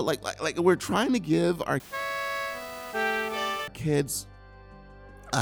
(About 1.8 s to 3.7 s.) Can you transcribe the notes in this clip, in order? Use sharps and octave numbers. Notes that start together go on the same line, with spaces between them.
C#5 E5
B3
A3 G4 G5
G4 A4 D5 D6